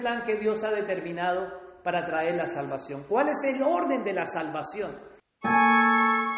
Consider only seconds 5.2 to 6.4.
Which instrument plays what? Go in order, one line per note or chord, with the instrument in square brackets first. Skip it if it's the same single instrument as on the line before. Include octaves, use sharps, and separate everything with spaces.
[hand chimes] A#3 [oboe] A4 [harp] G#5 G#6 [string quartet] C#6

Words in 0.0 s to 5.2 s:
plan que Dios ha determinado para traer la salvación. ¿Cuál es el orden de la salvación?